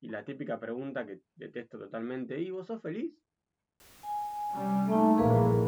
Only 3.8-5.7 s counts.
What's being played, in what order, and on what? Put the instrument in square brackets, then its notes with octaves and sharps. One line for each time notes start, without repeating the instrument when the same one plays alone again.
[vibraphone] G#5
[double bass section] C3 G3 C#4
[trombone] A3 [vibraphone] A#3 D#4
[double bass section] A#1 G2 E3 [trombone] A#3 [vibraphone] G#4 B4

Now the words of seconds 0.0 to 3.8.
y la típica pregunta que detesto totalmente, ¿y vos sos feliz?